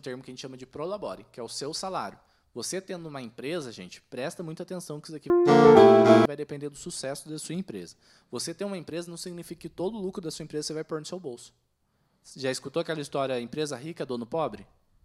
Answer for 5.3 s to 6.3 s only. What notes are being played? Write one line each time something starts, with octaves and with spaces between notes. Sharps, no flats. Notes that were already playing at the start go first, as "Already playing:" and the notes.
Already playing: F4
D3 F3 A#3
A4
A#2 A3 E4 G4
A#2 A3 E4